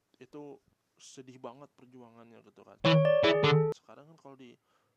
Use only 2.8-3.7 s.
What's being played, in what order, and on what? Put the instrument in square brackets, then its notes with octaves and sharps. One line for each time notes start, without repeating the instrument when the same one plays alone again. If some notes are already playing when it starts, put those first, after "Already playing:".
[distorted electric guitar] E3 [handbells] C#5
[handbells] D5
[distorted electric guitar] E3 [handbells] G#4
[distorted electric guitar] D3 [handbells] A4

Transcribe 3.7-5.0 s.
Sekarang kan kalau di